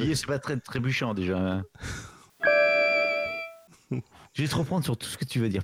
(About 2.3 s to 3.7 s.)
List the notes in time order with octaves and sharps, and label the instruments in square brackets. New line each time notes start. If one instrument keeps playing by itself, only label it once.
[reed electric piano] D5 G6 G#6 [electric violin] E5 D7